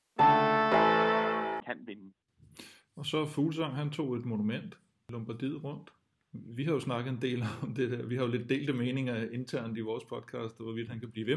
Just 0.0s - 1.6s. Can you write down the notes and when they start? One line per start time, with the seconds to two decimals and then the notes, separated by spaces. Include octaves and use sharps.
0.19 C#2 D3 A3 A4 A5
0.72 A1 E4 B4 C5 G#5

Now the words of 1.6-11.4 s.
kan vinde. Og så Fuglsang, han tog et monument, Lombardiet rundt. Vi har jo snakket en del om det der. Vi har jo lidt delte meninger internt i vores podcast, hvorvidt han kan blive ved